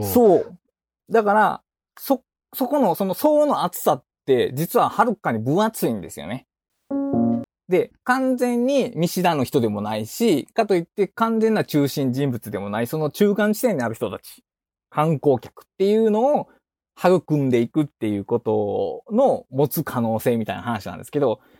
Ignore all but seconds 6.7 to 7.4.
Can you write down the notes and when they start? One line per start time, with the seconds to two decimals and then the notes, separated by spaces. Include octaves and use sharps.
6.91 C#4
7.13 A#2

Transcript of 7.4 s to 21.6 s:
で、完全に見知らぬ人でもないし、かといって完全な中心人物でもない、その中間地点にある人たち、観光客っていうのを育んでいくっていうことの持つ可能性みたいな話なんですけど、